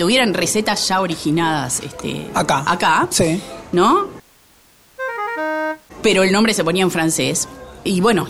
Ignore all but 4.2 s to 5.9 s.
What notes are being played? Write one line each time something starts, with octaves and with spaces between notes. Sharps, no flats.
C5
A#4
G#4
A#4
D#4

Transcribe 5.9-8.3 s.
Pero el nombre se ponía en francés. Y bueno,